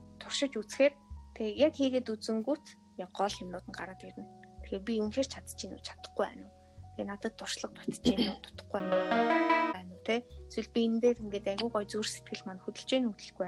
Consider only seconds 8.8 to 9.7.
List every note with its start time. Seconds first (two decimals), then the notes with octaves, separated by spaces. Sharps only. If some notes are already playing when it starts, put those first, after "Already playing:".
Already playing: F#3 D#4
8.92 F#3
9.11 A#3
9.30 E4
9.50 E4